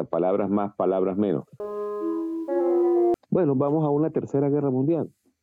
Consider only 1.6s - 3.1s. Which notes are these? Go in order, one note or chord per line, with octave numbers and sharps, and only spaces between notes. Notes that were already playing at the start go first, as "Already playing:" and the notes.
Already playing: G#3
E4
C#4 F4
C4
B3
B3
A#3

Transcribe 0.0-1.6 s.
Palabras más, palabras menos.